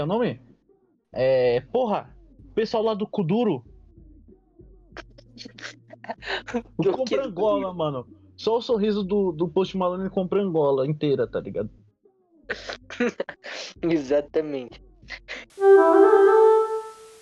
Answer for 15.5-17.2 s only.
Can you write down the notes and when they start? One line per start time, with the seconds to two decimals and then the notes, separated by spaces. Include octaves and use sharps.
15.60 G4
15.77 E4
15.94 G4
16.04 A4
16.14 G4
16.28 A4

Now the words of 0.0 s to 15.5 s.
o nome? É. Porra! o Pessoal lá do Kuduro. O Do compra Angola, mano. Só o sorriso do, do Post Malone compra Angola inteira, tá ligado? Exatamente.